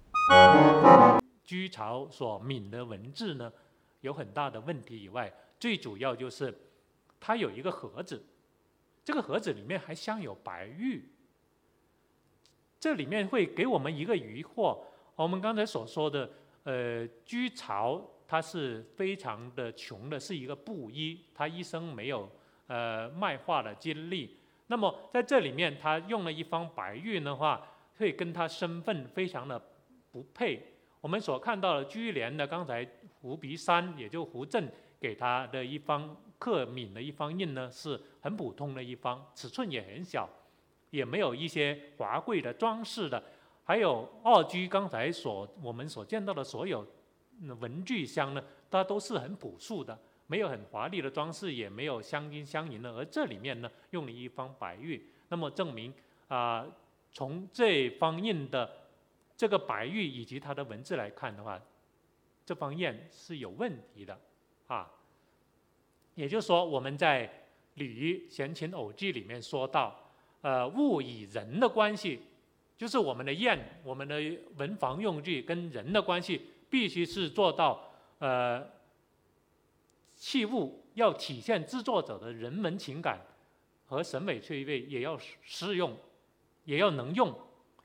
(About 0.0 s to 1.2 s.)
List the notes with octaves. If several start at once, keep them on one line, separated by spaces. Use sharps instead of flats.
D#6
F#2 C#4 C#6 F#6
D3 D#3
E3 F3 G3 C4 C#4
A#2 B3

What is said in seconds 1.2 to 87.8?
居巢所敏的文字呢，有很大的问题以外，最主要就是它有一个盒子，这个盒子里面还镶有白玉，这里面会给我们一个疑惑。我们刚才所说的，呃，居巢它是非常的穷的，是一个布衣，他一生没有。呃，卖画的经历，那么在这里面，他用了一方白玉的话，会跟他身份非常的不配。我们所看到的居廉的刚才胡鼻山，也就胡震给他的一方刻敏的一方印呢，是很普通的一方，尺寸也很小，也没有一些华贵的装饰的。还有二居刚才所我们所见到的所有文具箱呢，它都是很朴素的。没有很华丽的装饰，也没有镶金镶银的，而这里面呢，用了一方白玉，那么证明啊，从这方印的这个白玉以及它的文字来看的话，这方砚是有问题的啊。也就是说，我们在《鲤鱼闲情偶记》里面说到，呃，物与人的关系就是我们的砚、我们的文房用具跟人的关系，必须是做到呃器物要体现制作者的人文情感和审美趣味，也要适用，也要能用，